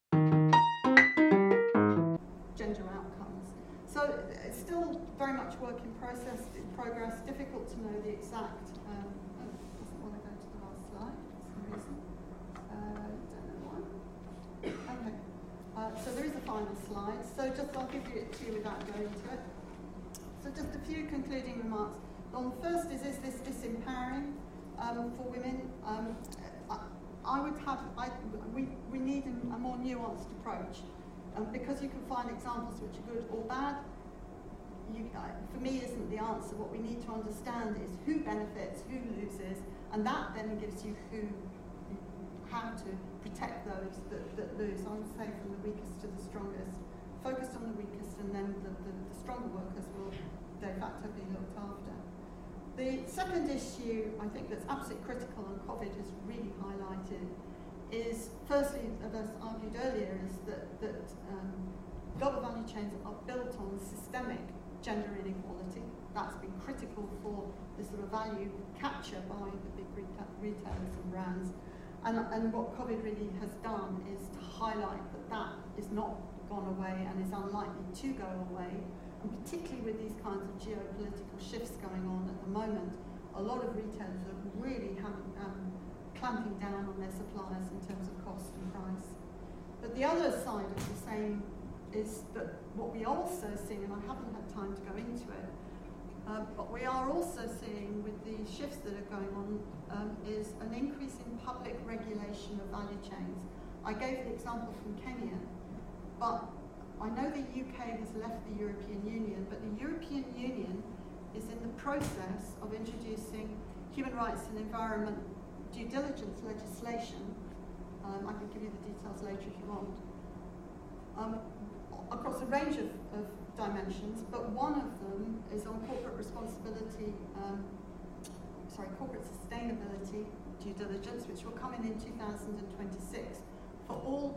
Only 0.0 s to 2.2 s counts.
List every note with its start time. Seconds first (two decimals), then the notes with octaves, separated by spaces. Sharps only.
0.12 D#3
0.32 D#3
0.53 A#5
0.84 C4
0.97 B6
1.17 D#4
1.31 G3
1.51 A#4
1.75 G#2
1.96 E3